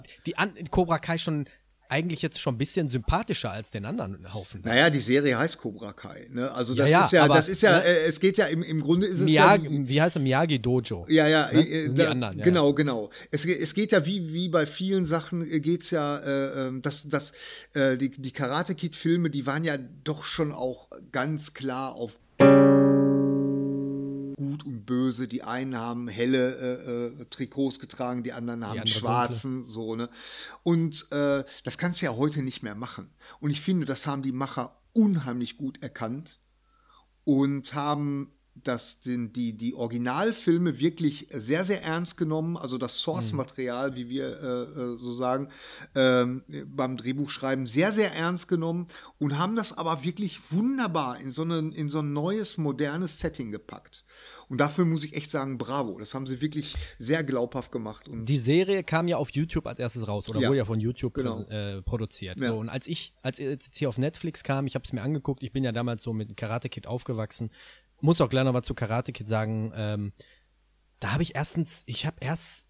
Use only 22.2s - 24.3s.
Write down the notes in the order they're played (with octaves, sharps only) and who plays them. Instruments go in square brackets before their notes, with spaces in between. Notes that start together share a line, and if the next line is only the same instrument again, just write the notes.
[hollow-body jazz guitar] C#3 G3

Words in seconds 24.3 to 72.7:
Gut und Böse. Die einen haben helle äh, äh, Trikots getragen, die anderen haben die andere schwarzen, dunkle. so ne. Und äh, das kannst du ja heute nicht mehr machen. Und ich finde, das haben die Macher unheimlich gut erkannt und haben das den, die, die Originalfilme wirklich sehr, sehr ernst genommen, also das Source-Material, wie wir äh, äh, so sagen, ähm, beim Drehbuchschreiben sehr, sehr ernst genommen und haben das aber wirklich wunderbar in so, eine, in so ein neues, modernes Setting gepackt. Und dafür muss ich echt sagen, bravo. Das haben sie wirklich sehr glaubhaft gemacht. Und die Serie kam ja auf YouTube als erstes raus oder ja, wurde ja von YouTube genau. äh, produziert. Ja. So, und als ich, als jetzt hier auf Netflix kam, ich habe es mir angeguckt, ich bin ja damals so mit Karate Kid aufgewachsen, muss auch gleich noch was zu Karate Kid sagen. Ähm, da habe ich erstens, ich habe erst,